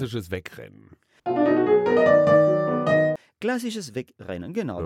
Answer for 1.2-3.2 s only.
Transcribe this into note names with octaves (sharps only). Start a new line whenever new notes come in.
B2 F4
D4
B2 D#4
F#4
F#3 G#4
B3 A#4
D#5
D#3 D5
D#3 D5
F#3
B3
D#3 D#5